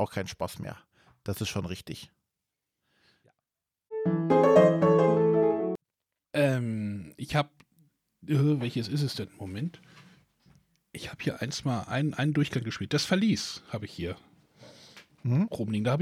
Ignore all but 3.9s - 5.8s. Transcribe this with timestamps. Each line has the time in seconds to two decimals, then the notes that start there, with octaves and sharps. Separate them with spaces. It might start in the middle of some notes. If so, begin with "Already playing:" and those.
Already playing: A4
4.05 E3
4.30 C4 G#4 C5
4.43 A4 C#5
4.56 E3 C5 D#5
4.81 E3 A4 C#5
4.99 G#4 C5
5.07 A3
5.16 A4
5.33 E4 A4
5.42 G#4
5.50 A4
5.59 F#3